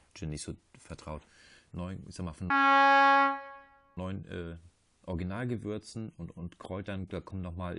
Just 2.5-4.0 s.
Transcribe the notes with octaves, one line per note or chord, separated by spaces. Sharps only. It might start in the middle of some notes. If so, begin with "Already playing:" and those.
Already playing: C#4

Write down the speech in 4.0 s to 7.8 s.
neun äh, Originalgewürzen und, und Kräutern, da kommen nochmal